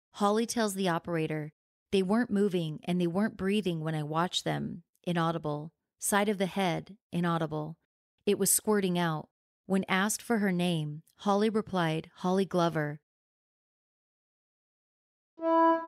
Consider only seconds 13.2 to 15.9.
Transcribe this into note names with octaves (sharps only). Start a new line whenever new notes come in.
E4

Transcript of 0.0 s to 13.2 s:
Holly tells the operator, they weren't moving and they weren't breathing when I watched them. Inaudible. Side of the head. Inaudible. It was squirting out. When asked for her name, Holly replied, Holly Glover.